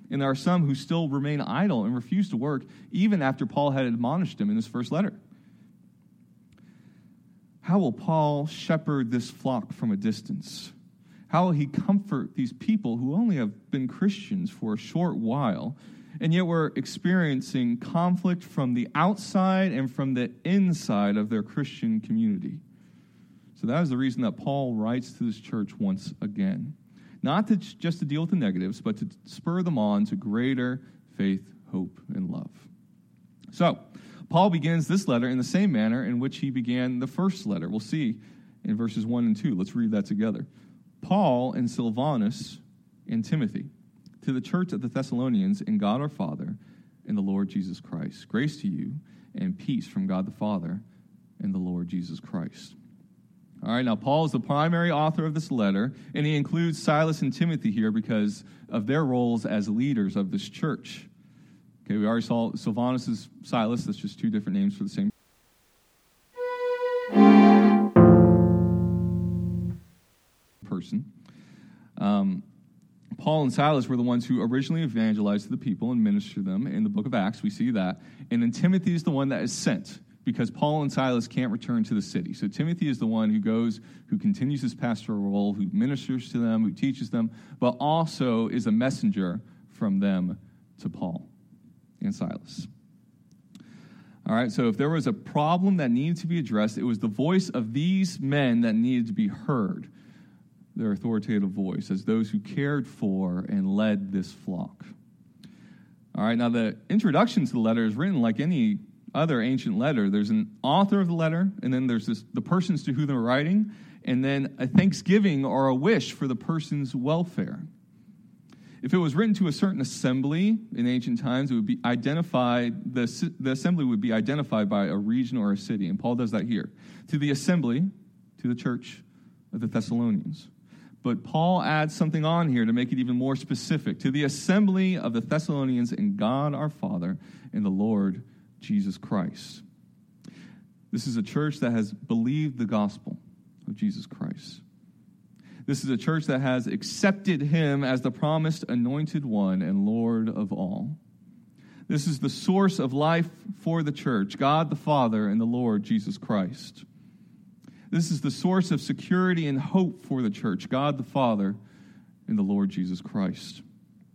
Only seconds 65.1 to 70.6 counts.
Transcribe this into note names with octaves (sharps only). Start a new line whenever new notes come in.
B4
G#3 A3 B3 C#4 F4 G4
E2 A2 F3